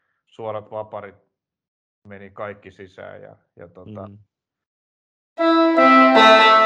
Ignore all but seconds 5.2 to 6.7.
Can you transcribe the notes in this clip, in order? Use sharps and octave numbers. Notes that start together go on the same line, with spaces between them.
E4 E5
C4 E5
A3 E5